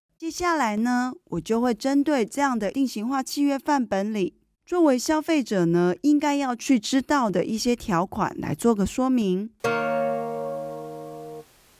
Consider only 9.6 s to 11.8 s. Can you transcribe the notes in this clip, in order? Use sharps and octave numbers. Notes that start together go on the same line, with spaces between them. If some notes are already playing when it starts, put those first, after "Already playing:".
D#3 A#3 C#5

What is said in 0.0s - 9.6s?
接下来呢，我就会针对这样的定型化契约范本里，作为消费者呢，应该要去知道的一些条款来做个说明。